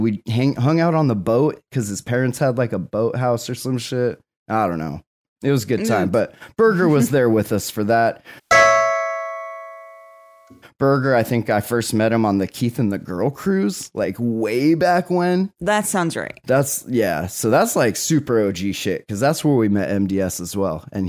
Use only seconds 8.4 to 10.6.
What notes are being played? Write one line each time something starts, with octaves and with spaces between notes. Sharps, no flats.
C#5 E5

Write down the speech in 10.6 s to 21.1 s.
Berger, I think I first met him on the Keith and the Girl cruise, like way back when. That sounds right. That's yeah. So that's like super OG shit because that's where we met MDS as well, and